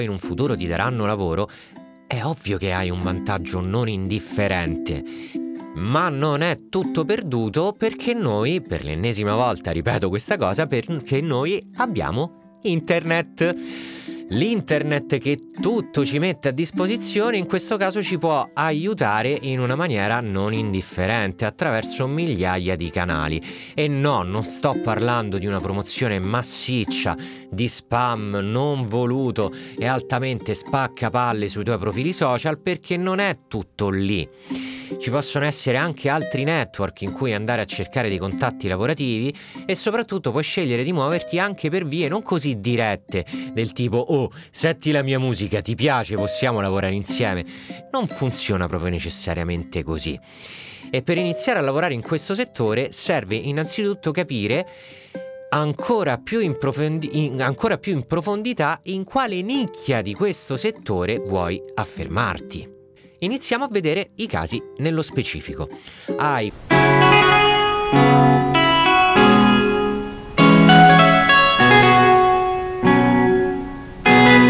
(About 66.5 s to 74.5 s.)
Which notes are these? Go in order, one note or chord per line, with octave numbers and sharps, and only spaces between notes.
C#3 F#3 C#4 E4
F#4
G#4
F#4
G#4
C#3 F#3 B3
E4
F#4
B2 G#3 C#4 G#4
E3 G#3 C#4 C#5
F#5
C#5
E5
C#5
B2 B3 F#4
G#4
F#4
B2 F#3 C#4
B2 F#3 B3 G#4
B4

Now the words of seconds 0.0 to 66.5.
in un futuro ti daranno lavoro, è ovvio che hai un vantaggio non indifferente. Ma non è tutto perduto perché noi, per l'ennesima volta ripeto questa cosa, perché noi abbiamo internet. L'internet che tutto ci mette a disposizione in questo caso ci può aiutare in una maniera non indifferente attraverso migliaia di canali. E no, non sto parlando di una promozione massiccia di spam non voluto e altamente spaccapalle sui tuoi profili social perché non è tutto lì. Ci possono essere anche altri network in cui andare a cercare dei contatti lavorativi e soprattutto puoi scegliere di muoverti anche per vie non così dirette, del tipo oh, senti la mia musica, ti piace, possiamo lavorare insieme. Non funziona proprio necessariamente così. E per iniziare a lavorare in questo settore serve innanzitutto capire ancora più, in profondi- in, ancora più in profondità in quale nicchia di questo settore vuoi affermarti. Iniziamo a vedere i casi nello specifico. Hai